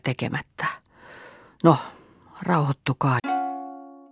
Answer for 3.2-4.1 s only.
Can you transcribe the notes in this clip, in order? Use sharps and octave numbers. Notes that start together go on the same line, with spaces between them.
C#4 F4 F#5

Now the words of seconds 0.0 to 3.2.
tekemättä. No, Rauhoittukaa